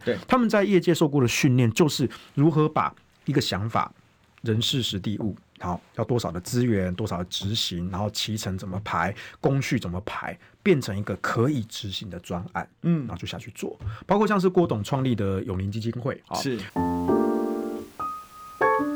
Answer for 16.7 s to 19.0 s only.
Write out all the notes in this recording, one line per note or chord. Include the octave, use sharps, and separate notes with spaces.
F2 A5
A3 A#3 D4 F4 G4
D#6
A4 C5 A5 C#6 G#6
D4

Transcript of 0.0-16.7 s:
对，他们在业界受过的训练，就是如何把一个想法、人事、实地物。好，要多少的资源，多少的执行，然后期程怎么排，工序怎么排，变成一个可以执行的专案，嗯，然后就下去做。包括像是郭董创立的永龄基金会啊，是。